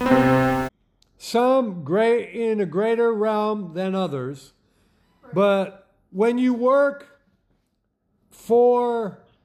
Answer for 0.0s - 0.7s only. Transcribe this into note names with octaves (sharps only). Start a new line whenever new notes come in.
B3
C4
C3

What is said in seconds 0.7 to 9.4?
some great in a greater realm than others. But when you work for